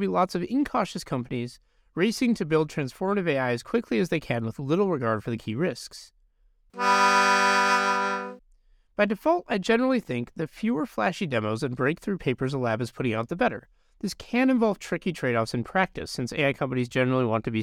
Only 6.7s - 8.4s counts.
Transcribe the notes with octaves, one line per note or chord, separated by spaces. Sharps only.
G3 B3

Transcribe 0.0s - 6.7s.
be lots of incautious companies racing to build transformative AI as quickly as they can with little regard for the key risks.